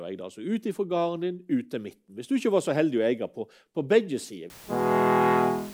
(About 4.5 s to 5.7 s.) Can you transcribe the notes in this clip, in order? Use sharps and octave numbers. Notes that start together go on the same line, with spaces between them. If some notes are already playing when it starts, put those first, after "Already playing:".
B2 E3 G#3